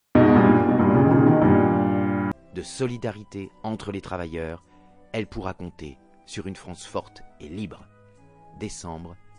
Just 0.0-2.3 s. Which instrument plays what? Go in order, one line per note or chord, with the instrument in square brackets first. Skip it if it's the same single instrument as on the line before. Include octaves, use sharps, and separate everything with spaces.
[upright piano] G#2 B2
G#2
G2 A#2
B2
G2 A#2
A#2 C#3
D#3
A#2 C#3
B2 D#3
G2 A#2